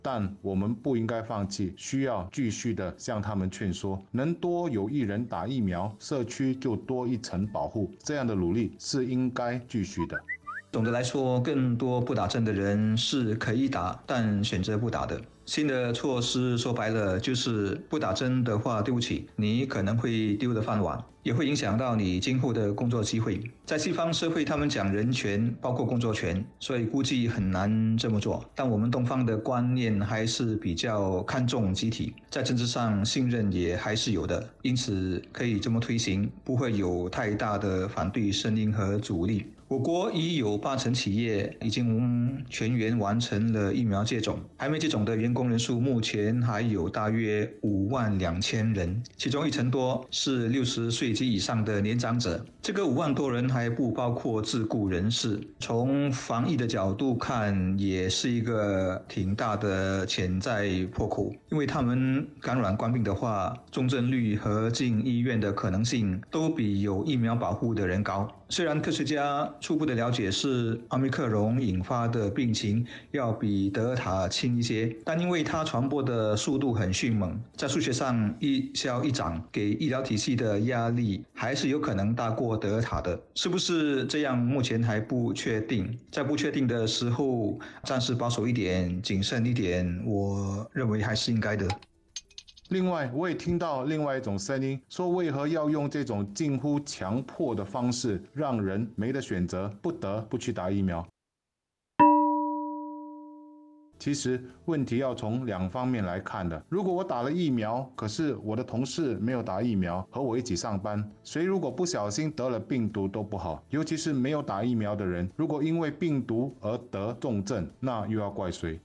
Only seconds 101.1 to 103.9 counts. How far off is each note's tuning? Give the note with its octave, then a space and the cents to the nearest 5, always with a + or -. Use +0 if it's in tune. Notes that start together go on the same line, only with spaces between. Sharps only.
D4 +45 D5 +0 B5 -40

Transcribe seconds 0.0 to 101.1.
但我们不应该放弃，需要继续的向他们劝说。能多有一人打疫苗，社区就多一层保护。这样的努力是应该继续的。总的来说，更多不打针的人是可以打，但选择不打的。新的措施说白了就是不打针的话，对不起，你可能会丢了饭碗，也会影响到你今后的工作机会。在西方社会，他们讲人权，包括工作权，所以估计很难这么做。但我们东方的观念还是比较看重集体，在政治上信任也还是有的，因此可以这么推行，不会有太大的反对声音和阻力。我国已有八成企业已经全员完成了疫苗接种，还没接种的员工。工人数目前还有大约五万两千人，其中一成多是六十岁及以上的年长者。这个五万多人还不包括自雇人士。从防疫的角度看，也是一个挺大的潜在破口，因为他们感染冠病的话，重症率和进医院的可能性都比有疫苗保护的人高。虽然科学家初步的了解是奥密克戎引发的病情要比德尔塔轻一些，但因为它传播的速度很迅猛，在数学上一消一长，给医疗体系的压力还是有可能大过德尔塔的。是不是这样？目前还不确定。在不确定的时候，暂时保守一点，谨慎一点，我认为还是应该的。另外，我也听到另外一种声音，说为何要用这种近乎强迫的方式，让人没得选择，不得不去打疫苗？